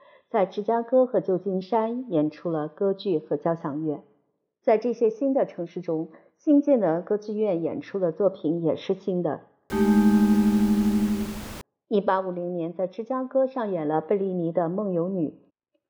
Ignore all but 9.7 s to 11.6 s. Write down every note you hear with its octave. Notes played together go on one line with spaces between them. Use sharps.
G#3 A3 D#4 G4